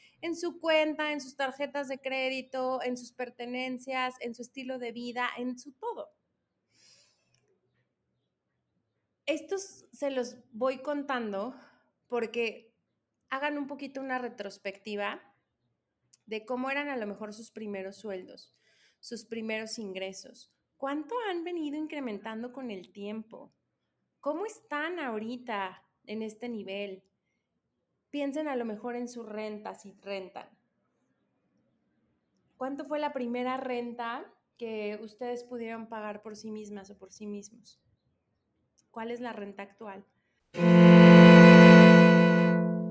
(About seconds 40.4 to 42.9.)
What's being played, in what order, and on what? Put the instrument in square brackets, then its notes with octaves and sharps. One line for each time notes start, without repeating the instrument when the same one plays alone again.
[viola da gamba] F3 A3 B4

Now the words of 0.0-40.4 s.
en su cuenta, en sus tarjetas de crédito, en sus pertenencias, en su estilo de vida, en su todo. Estos se los voy contando porque hagan un poquito una retrospectiva de cómo eran a lo mejor sus primeros sueldos, sus primeros ingresos, cuánto han venido incrementando con el tiempo, cómo están ahorita en este nivel. Piensen a lo mejor en su renta si rentan. ¿Cuánto fue la primera renta que ustedes pudieron pagar por sí mismas o por sí mismos? ¿Cuál es la renta actual?